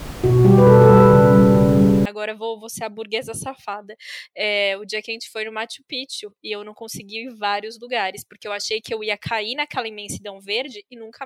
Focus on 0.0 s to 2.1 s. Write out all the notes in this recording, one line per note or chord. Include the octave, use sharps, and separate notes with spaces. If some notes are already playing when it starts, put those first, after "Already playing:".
B2 F#4
G3 G4
B4
B2 A4
A4
G3
B4
C#3
G3
C#3
G3